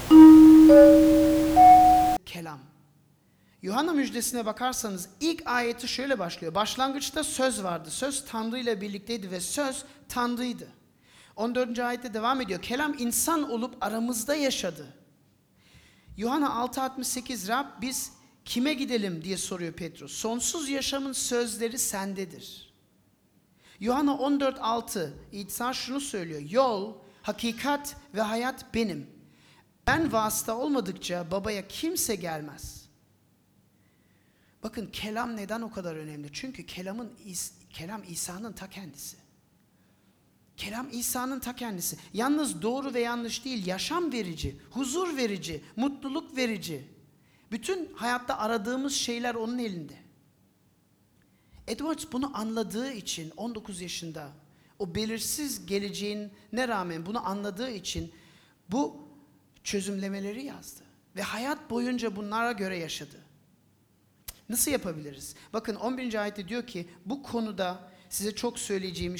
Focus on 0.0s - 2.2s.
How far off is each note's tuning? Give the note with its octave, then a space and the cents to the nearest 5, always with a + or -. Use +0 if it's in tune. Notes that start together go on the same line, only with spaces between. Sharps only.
D#4 +15
D5 -30
F#5 -15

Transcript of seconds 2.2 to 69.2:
kelam. Yuhanna müjdesine bakarsanız ilk ayeti şöyle başlıyor. Başlangıçta söz vardı. Söz Tanrı ile birlikteydi ve söz Tanrı'ydı. 14. ayette devam ediyor. Kelam insan olup aramızda yaşadı. Yuhanna 6.68 Rab biz kime gidelim diye soruyor Petrus. Sonsuz yaşamın sözleri sendedir. Yuhanna 14.6 İsa şunu söylüyor. Yol, hakikat ve hayat benim. Ben vasıta olmadıkça babaya kimse gelmez. Bakın kelam neden o kadar önemli? Çünkü kelamın kelam İsa'nın ta kendisi. Kelam İsa'nın ta kendisi. Yalnız doğru ve yanlış değil, yaşam verici, huzur verici, mutluluk verici. Bütün hayatta aradığımız şeyler onun elinde. Edwards bunu anladığı için 19 yaşında o belirsiz geleceğin ne rağmen bunu anladığı için bu çözümlemeleri yazdı ve hayat boyunca bunlara göre yaşadı. Nasıl yapabiliriz? Bakın 11. ayette diyor ki bu konuda size çok söyleyeceğimiz